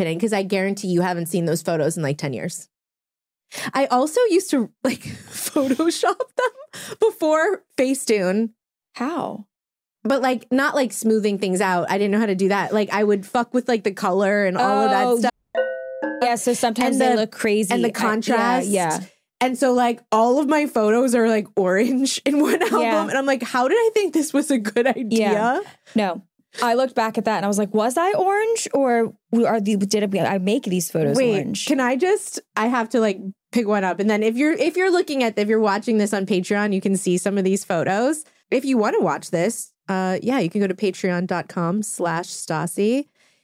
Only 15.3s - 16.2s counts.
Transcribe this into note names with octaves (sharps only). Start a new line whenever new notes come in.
C5 E5
D#4 C#5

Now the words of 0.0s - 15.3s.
hidden because I guarantee you haven't seen those photos in like 10 years. I also used to like Photoshop them before Facetune, How? But like not like smoothing things out. I didn't know how to do that. Like I would fuck with like the color and all of that oh, stuff.